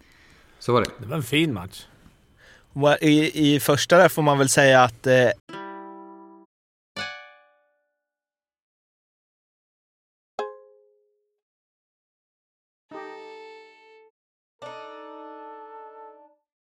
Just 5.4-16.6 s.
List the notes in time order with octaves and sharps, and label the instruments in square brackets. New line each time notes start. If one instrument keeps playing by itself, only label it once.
[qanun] G3 E4
[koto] D5 F#5 G#5
[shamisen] G#4 C5
[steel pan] D#4 G4 [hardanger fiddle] A4
[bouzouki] D4 D#4 [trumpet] A4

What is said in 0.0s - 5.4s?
Så var det. Det var en fin match. I, I första där får man väl säga att, eh,